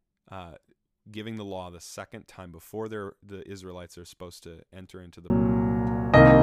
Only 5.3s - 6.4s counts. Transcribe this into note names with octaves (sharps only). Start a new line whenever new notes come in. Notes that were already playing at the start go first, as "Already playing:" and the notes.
Already playing: C2 A#2 F#3
C2 C3 D#3 A#3 D#5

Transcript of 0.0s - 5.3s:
uh, giving the law the second time before the Israelites are supposed to enter into the